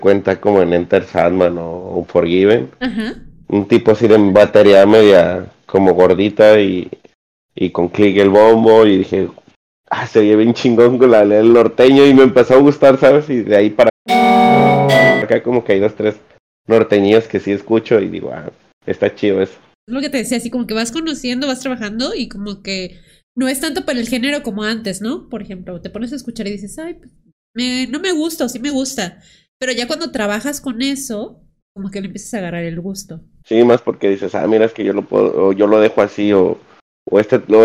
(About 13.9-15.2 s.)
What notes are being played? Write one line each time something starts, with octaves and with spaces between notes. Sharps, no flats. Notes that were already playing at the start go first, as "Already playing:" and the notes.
G3 A3 A#3 F#5
C#3
C2 B2 E5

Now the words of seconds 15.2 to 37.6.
acá como que hay dos, tres norteños que sí escucho y digo, ah, está chido eso. Es lo que te decía, así como que vas conociendo, vas trabajando y como que no es tanto para el género como antes, ¿no? Por ejemplo, te pones a escuchar y dices, ay, pues, me, no me gusta o sí me gusta. Pero ya cuando trabajas con eso, como que le empiezas a agarrar el gusto. Sí, más porque dices, ah, mira, es que yo lo puedo, o yo lo dejo así, o, o este, o